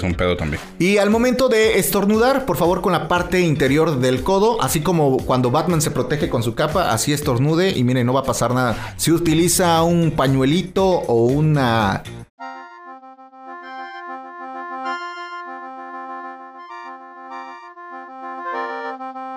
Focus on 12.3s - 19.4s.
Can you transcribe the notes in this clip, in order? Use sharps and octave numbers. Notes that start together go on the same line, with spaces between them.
C4 F5 A#5
F4
F4
C4
C4
C4
C4
F4
C4 G5 C6
F4
F4
C4
F4
C4
F4
C4
F4 C6 F6
F4
F4
F4
C4
C4
F4
C4
F4
C4
F4
F4
C6
F4 A#5 D6
C4
F4
C4
F4 A#5 D6
F4
F4
F4
C4
C4
F4
F4
C5
C4 A#4 D5
C4
C4
C4
C4